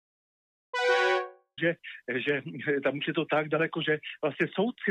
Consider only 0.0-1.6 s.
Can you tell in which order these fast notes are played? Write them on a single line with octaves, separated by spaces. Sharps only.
B4 F#5 G5 F#4 C#5